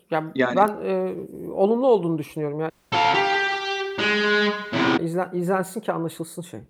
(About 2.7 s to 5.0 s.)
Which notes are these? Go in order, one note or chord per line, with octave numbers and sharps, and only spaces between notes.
A4 F5
G4
G#3
E2 C3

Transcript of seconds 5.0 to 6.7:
İzlen, izlensin ki anlaşılsın şey.